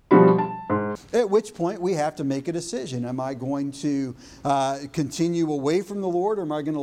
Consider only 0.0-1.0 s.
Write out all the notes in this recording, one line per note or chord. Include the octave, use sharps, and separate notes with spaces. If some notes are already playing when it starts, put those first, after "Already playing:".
B2 F3 G3 F#4 B5
A5
G#2